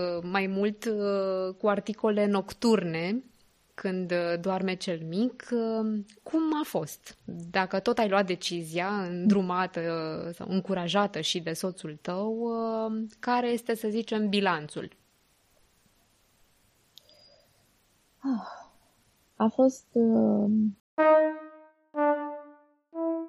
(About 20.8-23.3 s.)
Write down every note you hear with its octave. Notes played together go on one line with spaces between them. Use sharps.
D#4
D4
E4